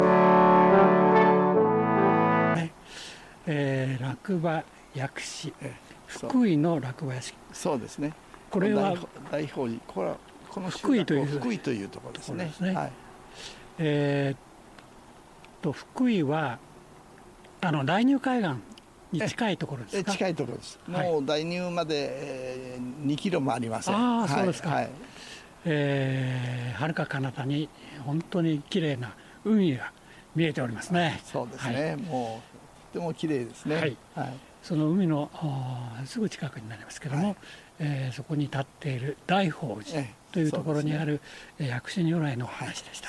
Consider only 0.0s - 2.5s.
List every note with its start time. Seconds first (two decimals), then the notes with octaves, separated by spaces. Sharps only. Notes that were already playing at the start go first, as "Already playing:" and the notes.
Already playing: D3 F#3 A3
0.70 G3 G4
1.13 A3 A4
1.54 A2 E3 A3 B3 A4
1.96 G3 G4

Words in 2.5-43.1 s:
はい、えー、落馬薬師、福井の落馬屋敷。そう。ですね。これは大宝寺。これはこの福井という福井というところですね。すね。はい、えー、っと福井はあの大乳海岸に近いところですか？近いところです。もう大乳まで、えー、2キロもありません。ああ、そうですか。はい、えー、はるか彼方に本当に綺麗な海が見えておりますね。そうですね。はい、もうとても綺麗ですね。はい。はい、その海のすぐ近くになりますけども、はい、えー、そこに立っている大宝寺というところにある、えね、薬師如来の話でした。